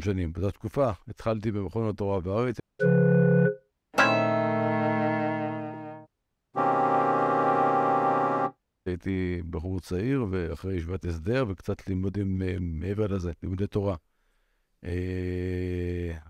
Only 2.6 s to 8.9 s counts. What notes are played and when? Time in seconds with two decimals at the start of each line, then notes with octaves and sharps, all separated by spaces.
2.81 C#3 F3 B4
3.98 A#2 D#3 A3 C4 C#4 E4 E5
6.56 B2 D#3 A#3 C4 C#4 G4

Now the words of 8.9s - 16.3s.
הייתי בחור צעיר, ואחרי ישיבת הסדר, וקצת לימודים אה, מעבר לזה, לימודי תורה. אה,